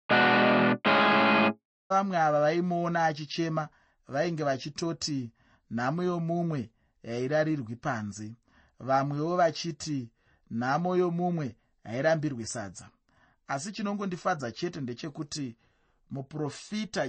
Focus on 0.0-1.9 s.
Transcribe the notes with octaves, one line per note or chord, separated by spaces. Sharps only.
B2 G#3 D4 F#4
A2 G#3 C#4 G#4